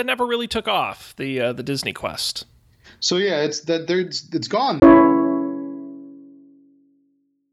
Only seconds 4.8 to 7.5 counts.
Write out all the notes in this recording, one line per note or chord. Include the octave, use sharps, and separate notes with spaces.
C#4 E4 C#5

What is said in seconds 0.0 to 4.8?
that never really took off. The uh, the Disney Quest. So yeah, it's that there's it's gone